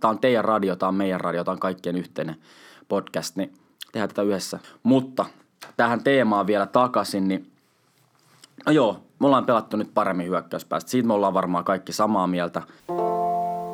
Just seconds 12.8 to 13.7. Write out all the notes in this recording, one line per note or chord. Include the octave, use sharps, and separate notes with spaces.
F3
A3
F4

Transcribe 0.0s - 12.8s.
Tämä on teidän radio, tämä on meidän radio, tämä on kaikkien yhteinen podcast, niin tehdään tätä yhdessä. Mutta tähän teemaan vielä takaisin, niin No joo, me ollaan pelattu nyt paremmin hyökkäyspäästä. Siitä me ollaan varmaan kaikki samaa mieltä.